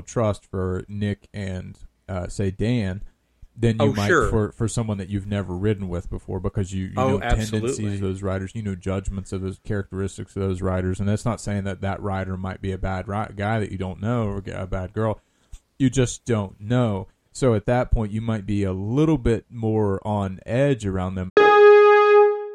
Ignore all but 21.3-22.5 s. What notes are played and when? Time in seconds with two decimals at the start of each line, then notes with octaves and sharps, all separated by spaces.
21.37 G#4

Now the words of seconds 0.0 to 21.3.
of trust for Nick and uh, say Dan than you Oh, might sure. for, for someone that you've never ridden with before because you, you Oh, know absolutely. tendencies of those riders, you know judgments of those characteristics of those riders, and that's not saying that that rider might be a bad ri- guy that you don't know or a bad girl. You just don't know. So at that point, you might be a little bit more on edge around them